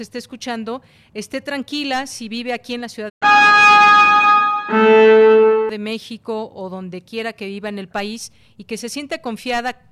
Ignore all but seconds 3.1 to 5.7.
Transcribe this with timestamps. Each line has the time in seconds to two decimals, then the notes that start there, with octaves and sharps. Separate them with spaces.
3.23 G#5 D#6
4.69 A3 A4